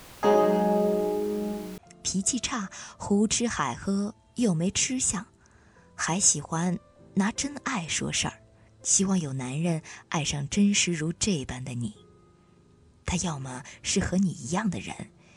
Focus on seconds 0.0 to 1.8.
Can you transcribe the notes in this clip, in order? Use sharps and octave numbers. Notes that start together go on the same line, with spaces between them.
F#3 G#3 D#4 G#4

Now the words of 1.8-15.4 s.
脾气差，胡吃海喝，又没吃相，还喜欢拿真爱说事儿，希望有男人爱上真实如这般的你。他要么是和你一样的人，